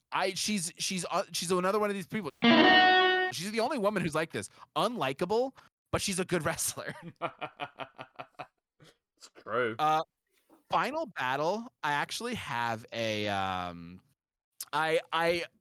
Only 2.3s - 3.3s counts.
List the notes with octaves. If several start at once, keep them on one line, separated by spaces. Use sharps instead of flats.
A#3
E4
D#4
F#4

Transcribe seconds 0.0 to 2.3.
I she's she's uh, she's another one of these people.